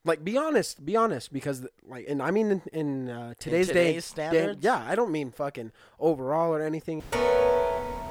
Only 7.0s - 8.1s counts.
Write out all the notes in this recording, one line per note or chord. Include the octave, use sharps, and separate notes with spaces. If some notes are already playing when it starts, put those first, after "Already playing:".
A3 B3 C#4 A#4